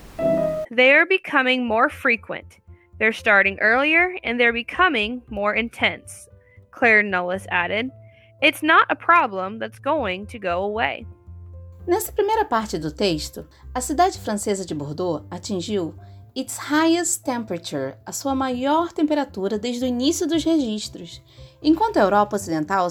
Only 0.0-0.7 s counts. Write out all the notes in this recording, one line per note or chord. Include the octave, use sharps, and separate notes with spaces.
E3 G3 C4 D#4 E5
D#5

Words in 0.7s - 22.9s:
they are becoming more frequent. They're starting earlier and they're becoming more intense, Claire Nullis added. It's not a problem that's going to go away. Nessa primeira parte do texto, a cidade francesa de Bordeaux atingiu its highest temperature, a sua maior temperatura desde o início dos registros, enquanto a Europa Ocidental